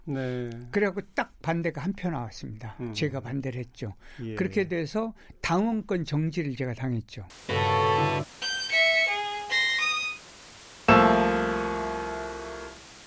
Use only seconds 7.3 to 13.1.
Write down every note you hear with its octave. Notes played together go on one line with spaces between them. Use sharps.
G2 A#2 C#3 F#4 A4 B4 C#6
D3 E4 D5
G6
E5 C#7
G#4
C6 A#6
D#6
C2 F3 A3 A#3 E6 E7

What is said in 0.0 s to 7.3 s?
네. 그래갖고 딱 반대가 한 표 나왔습니다. 음. 제가 반대를 했죠. 예. 그렇게 돼서 당원권 정지를 제가 당했죠.